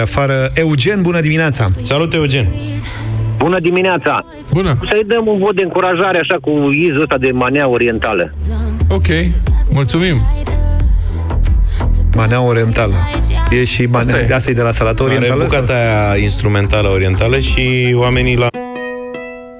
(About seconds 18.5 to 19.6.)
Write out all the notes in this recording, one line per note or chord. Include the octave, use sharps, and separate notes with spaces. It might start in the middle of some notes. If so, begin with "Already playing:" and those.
B3
D#5
E5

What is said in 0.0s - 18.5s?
afară. Eugen, bună dimineața! Salut, Eugen! Bună dimineața! Bună! Să-i dăm un vot de încurajare așa cu izul ăsta de manea orientală. Ok, mulțumim. Manea orientală. E și manea, Asta e. asta e de la salată Are orientală? sau? bucata aia instrumentală orientală și oamenii la